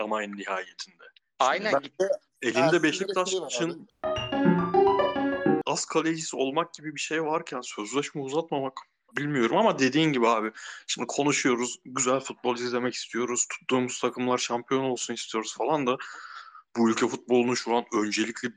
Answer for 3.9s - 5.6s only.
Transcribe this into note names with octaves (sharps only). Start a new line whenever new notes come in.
D#5
F7
C#4
F3
D6
G4
B5
D5
C#4
C#5
D#3